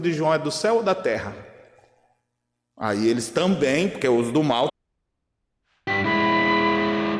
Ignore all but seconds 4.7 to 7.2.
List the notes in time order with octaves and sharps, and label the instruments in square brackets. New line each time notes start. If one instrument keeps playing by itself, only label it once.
[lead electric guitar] G2 G4 [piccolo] B6
[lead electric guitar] G#3 E4 [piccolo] B5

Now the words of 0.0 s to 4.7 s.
de João é do céu ou da terra? Aí eles também, porque os do mal